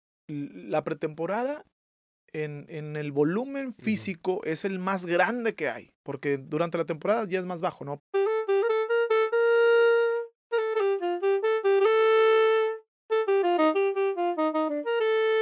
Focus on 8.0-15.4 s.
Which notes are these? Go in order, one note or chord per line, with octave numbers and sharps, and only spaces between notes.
G4
A4
G4
A#4
A4
A#4
A4
A#4
A#4
A4
A4
G4
F4
G4
A4
G4
G4
A4
A4
G4
F4
D#4
G4
G4
F4
D#4
D#4
D4
A#4
A4